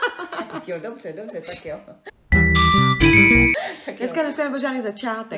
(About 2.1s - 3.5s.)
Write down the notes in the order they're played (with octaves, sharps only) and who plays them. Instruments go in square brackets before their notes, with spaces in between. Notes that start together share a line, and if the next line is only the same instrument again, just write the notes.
[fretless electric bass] D#2 E3 G3 [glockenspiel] B6
[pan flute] D6
[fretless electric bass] C3 G3
[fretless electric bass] G#1 D3 [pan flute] E4 [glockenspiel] D7 D#7
[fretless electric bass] G#2 G3 [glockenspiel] C#7 D7
[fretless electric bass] B1 A#3